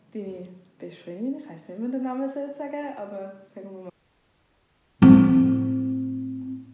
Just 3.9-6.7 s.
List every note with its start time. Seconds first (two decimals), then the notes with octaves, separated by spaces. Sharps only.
5.02 A2 C4